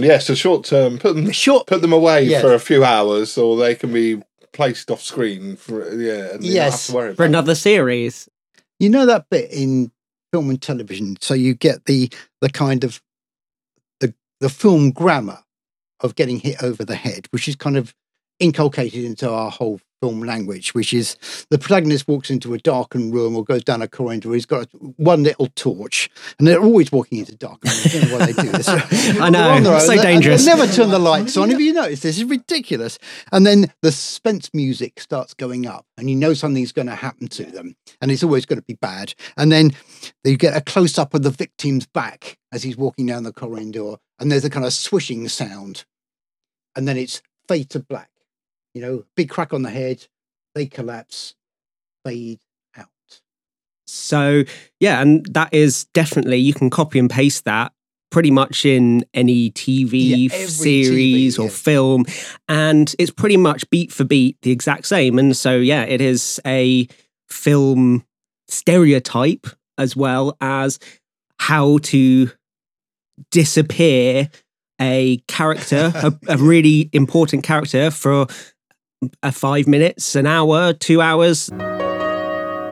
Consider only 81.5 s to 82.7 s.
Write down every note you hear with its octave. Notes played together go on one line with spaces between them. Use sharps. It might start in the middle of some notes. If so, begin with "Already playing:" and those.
Already playing: G#2 F#3
D#5
C#5
D#5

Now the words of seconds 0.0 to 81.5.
Yes, a short term. Put them Short. put them away Yes. for a few hours, or they can be placed off screen for yeah. And you have Yes. to worry for about another series. You know that bit in film and television. So you get the the kind of the the film grammar of getting hit over the head, which is kind of inculcated into our whole film language, which is the protagonist walks into a darkened room or goes down a corridor. He's got one little torch, and they're always walking into dark rooms. I don't know why they do this. I know, They're it's so they- and dangerous. They never turn the lights on. Have you noticed this? is ridiculous. And then the suspense music starts going up, and you know something's going to happen to them, and it's always going to be bad. And then you get a close up of the victim's back as he's walking down the corridor, and there's a kind of swishing sound, and then it's fade to black. You know, big crack on the head, they collapse, fade out. So yeah, and that is definitely you can copy and paste that pretty much in any TV Yeah, series TV, or yeah. film, and it's pretty much beat for beat the exact same. And so yeah, it is a film stereotype as well as how to disappear a character, a, a really important character for a five minutes, an hour, two hours.